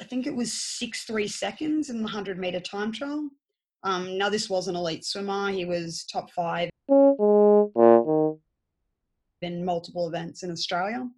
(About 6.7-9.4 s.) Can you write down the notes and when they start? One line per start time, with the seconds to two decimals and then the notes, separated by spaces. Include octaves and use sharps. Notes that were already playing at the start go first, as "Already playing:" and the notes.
6.89 C#4
7.20 G#3
7.77 A#2
8.06 D#3